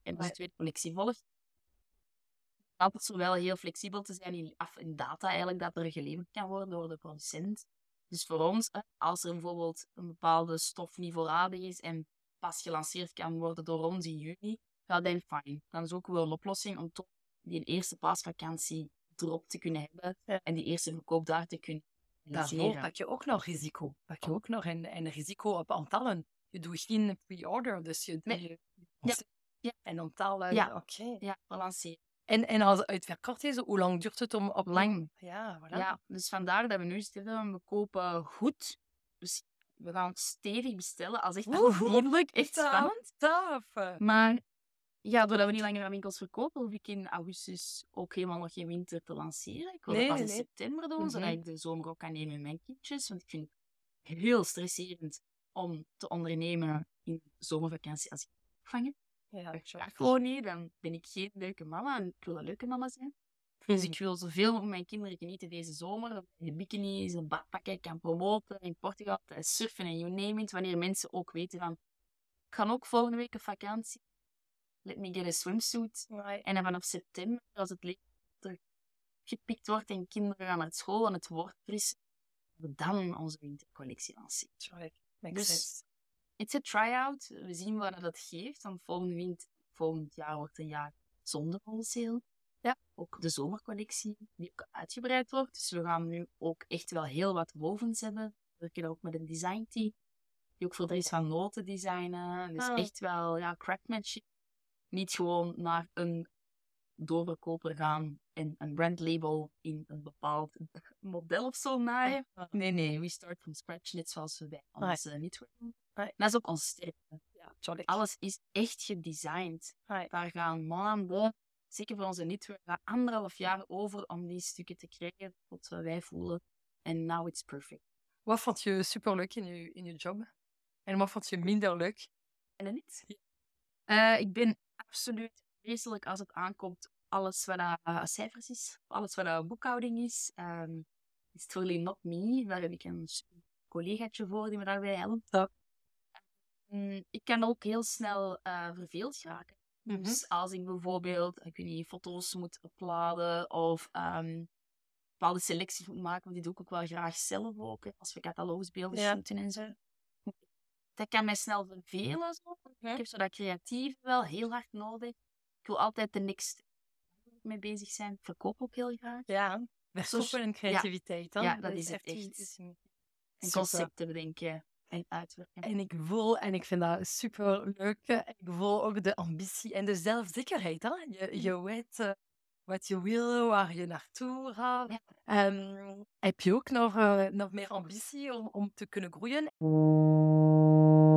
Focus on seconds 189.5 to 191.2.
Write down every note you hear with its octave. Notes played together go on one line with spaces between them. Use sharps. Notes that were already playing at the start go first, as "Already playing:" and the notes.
D#3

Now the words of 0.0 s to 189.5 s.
En dus de tweede collectie volgt. Altijd zo wel heel flexibel te zijn in, af, in data eigenlijk dat er geleverd kan worden door de producent. Dus voor ons, hè, als er bijvoorbeeld een bepaalde stof niet voorradig is en pas gelanceerd kan worden door ons in juni, ja, dan fijn. Dan zoeken we een oplossing om toch die eerste paasvakantie erop te kunnen hebben Ja. en die eerste verkoop daar te kunnen Daarvoor pak je ook nog risico. Pak je ook nog een, een risico op aantallen. Je doet geen pre-order, dus je... Nee. je Ja. Ja. En aantallen, Ja. oké. Ja, lanceren. En, en als het uitverkocht is, hoe lang duurt het om op Lang. Ja, voilà. Ja, dus vandaar dat we nu zitten. We kopen goed. Dus we gaan stevig bestellen. Als echt aanvoerlijk. Echt spannend. Tof. Maar ja, doordat we niet langer aan winkels verkopen, hoef ik in augustus ook helemaal nog geen winter te lanceren. Ik wil Nee, dat pas nee, in september doen, Mhm. zodat ik de zomer ook kan nemen met mijn kindjes. Want ik vind het heel stresserend om te ondernemen in zomervakantie als ik opvangen. Ja, Dat ik gewoon niet. Dan ben ik geen leuke mama en ik wil een leuke mama zijn. Dus Mhm. ik wil zoveel van mijn kinderen genieten deze zomer. De bikinis, een badpakken kan promoten in Portugal. Surfen en you name it. Wanneer mensen ook weten van... Ik ga ook volgende week op vakantie. Let me get a swimsuit. Nee. En dan vanaf september, als het lekker gepikt wordt en kinderen gaan naar school en het wordt fris, we dan onze wintercollectie lanceren. Makes Dus- sense. It's a try-out. We zien wat dat geeft. Want volgende wind, volgend jaar wordt een jaar zonder wholesale. Ja. Ook de zomercollectie, die ook uitgebreid wordt. Dus we gaan nu ook echt wel heel wat wovens hebben. We werken ook met een design team. Die ook voor Dries van Noten designen. Dus Ah. echt wel, ja, craftsmanship. Niet gewoon naar een doorverkoper gaan en een brandlabel in een bepaald model of zo naaien. Nee, nee, we start from scratch, net zoals we bij ons uh, niet doen. Dat is ook ons sterkte. Ja, Alles is echt gedesigned. Right. Daar gaan maanden, zeker voor onze netwerk, anderhalf jaar over om die stukken te krijgen tot wij voelen. En now it's perfect. Wat vond je superleuk in je, in je job? En wat vond je minder leuk? En dan niet? Uh, ik ben absoluut vreselijk als het aankomt alles wat uh, cijfers is, alles wat uh, boekhouding is. Um, it's totally not me. Daar heb ik een collegaatje voor die me daarbij helpt. Um, ik kan ook heel snel uh, verveeld raken. Mhm. Dus als ik bijvoorbeeld, ik weet niet, foto's moet opladen of um, bepaalde selecties moet maken, want die doe ik ook wel graag zelf ook, als we catalogusbeelden Ja. shooten en zo. Dat kan mij snel vervelen. Zo. Ik heb zo dat creatief wel heel hard nodig. Ik wil altijd de next mee bezig zijn. Ik verkoop ook heel graag. Ja, verkopen en creativiteit. Ja, dat is het echt. iets- En concepten bedenken en uitwerken. En ik voel, en ik vind dat super leuk, ik voel ook de ambitie en de zelfzekerheid. Hè? Je, je weet eh, wat je wil, waar je naartoe gaat. Ja. Ehm, heb je ook nog, eh, nog meer ambitie om, om te kunnen groeien?